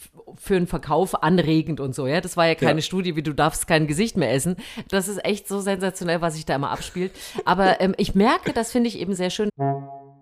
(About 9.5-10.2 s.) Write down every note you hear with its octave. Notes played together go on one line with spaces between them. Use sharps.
C#3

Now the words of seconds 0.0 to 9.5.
für einen Verkauf anregend und so. Ja, das war ja keine ja. Studie, wie du darfst kein Gesicht mehr essen. Das ist echt so sensationell, was sich da immer abspielt. Aber ähm, ich merke, das finde ich eben sehr schön.